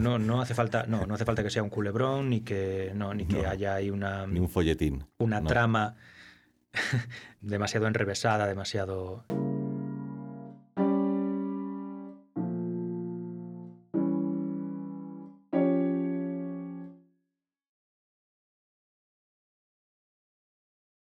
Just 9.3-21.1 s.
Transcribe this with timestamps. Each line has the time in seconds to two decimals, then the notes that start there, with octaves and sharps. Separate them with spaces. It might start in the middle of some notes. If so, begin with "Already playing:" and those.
Already playing: C#3 G3 A#3 E4 A#4
10.77 G3 C#4 G4 D5
12.36 A#2 F3 A3
13.94 E3 G3 C#4
15.53 F3 C#4 G4 C#5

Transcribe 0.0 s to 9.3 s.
no, no hace falta, no, no hace falta que sea un culebrón ni que no, ni que No. haya ahí una, Ni un folletín. una no. trama demasiado enrevesada, demasiado,